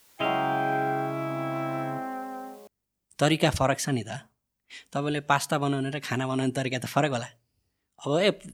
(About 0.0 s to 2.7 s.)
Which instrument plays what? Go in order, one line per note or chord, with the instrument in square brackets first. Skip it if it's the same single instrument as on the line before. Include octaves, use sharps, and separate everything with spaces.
[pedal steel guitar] C#3 D#5 F5 [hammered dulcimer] F#3 G#3 [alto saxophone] E4 [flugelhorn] G5
[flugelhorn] C4